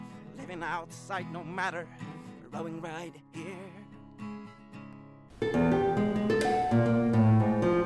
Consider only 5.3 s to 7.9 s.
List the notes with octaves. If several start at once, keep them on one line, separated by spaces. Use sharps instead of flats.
A4
E2
G4
G#3
G#3
A4
F#5
A#2
A#3
A2
G#2
F3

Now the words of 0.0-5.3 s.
living outside no matter, rowing right here.